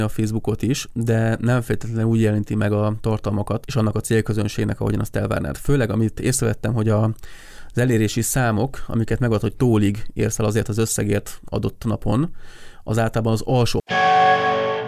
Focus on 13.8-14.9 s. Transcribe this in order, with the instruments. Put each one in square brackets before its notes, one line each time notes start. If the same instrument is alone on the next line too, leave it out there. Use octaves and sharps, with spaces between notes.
[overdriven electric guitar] A3 G4 [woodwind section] C#5 [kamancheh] F#5 [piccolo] G#6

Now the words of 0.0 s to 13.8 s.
a Facebookot is, de nem feltétlenül úgy jelenti meg a tartalmakat és annak a célközönségnek, ahogyan azt elvárnád. Főleg, amit észrevettem, hogy a, az elérési számok, amiket megad, hogy tólig érsz el azért az összegért adott napon, az általában az alsó